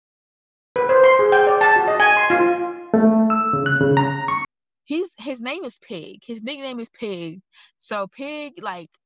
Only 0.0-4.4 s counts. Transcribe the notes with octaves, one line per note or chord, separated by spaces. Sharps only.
B4
C5
C6
G#4
G5
D5
A5
F#4
D#5
G#5
C6
F4
A3
E6
C#3
F#6
C#3
A#5
C#6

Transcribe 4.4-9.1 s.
he's his name is Pig, his nickname is Pig, so Pig like